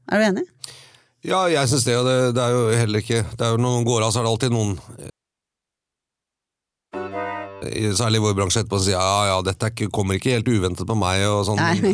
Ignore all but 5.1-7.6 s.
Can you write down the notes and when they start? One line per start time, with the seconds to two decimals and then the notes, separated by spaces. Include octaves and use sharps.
6.93 G2 F#4 E6
7.11 D#4 B4 F5